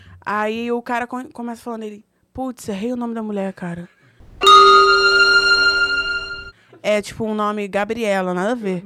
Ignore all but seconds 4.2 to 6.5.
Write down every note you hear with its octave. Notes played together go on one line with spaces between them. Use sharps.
G4 D#6 F6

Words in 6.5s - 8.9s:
É tipo um nome Gabriela, nada a ver.